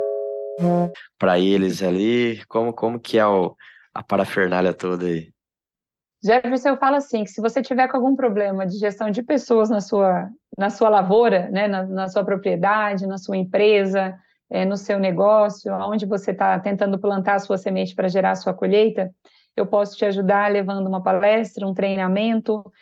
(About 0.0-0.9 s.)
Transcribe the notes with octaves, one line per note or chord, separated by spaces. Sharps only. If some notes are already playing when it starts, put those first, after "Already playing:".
Already playing: G#4 C#5 E5
F3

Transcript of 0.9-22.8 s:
para eles ali? Como, como que é o, a parafernália toda aí? Jefferson, eu falo assim, que se você tiver com algum problema de gestão de pessoas na sua, na sua lavoura, né, na, na sua propriedade, na sua empresa, é, no seu negócio, onde você está tentando plantar a sua semente para gerar a sua colheita, eu posso te ajudar levando uma palestra, um treinamento,